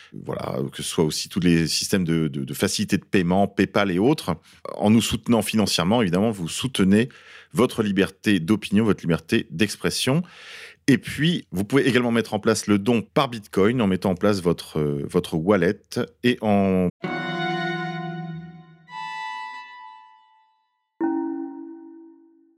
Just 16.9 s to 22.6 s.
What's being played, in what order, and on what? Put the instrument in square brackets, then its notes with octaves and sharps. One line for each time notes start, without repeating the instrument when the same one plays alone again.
[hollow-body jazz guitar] E2 D#3 F#3 [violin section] F4 F#5 A#6
[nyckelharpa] A5 B5
[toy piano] C#4 E4